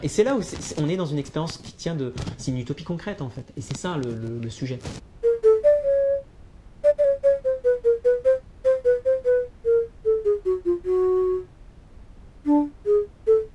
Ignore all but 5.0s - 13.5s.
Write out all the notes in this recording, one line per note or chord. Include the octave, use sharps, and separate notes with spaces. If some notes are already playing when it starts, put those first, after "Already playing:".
A#4
A4
D5
C#5
D5
D5
C#5
C#5
C5
B4
A#4
B4
C5
C5
B4
C5
B4
A#4
A4
G#4
F#4
F4
F#4
D4
G#4
A4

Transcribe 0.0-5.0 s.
Et c'est là où on est dans une expérience qui tient de. C'est une utopie concrète en fait. Et c'est ça le sujet.